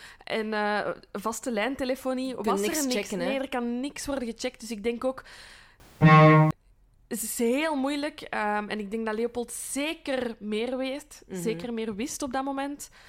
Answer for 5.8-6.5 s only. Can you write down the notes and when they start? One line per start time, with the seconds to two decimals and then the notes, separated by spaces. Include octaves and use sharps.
6.02 D#3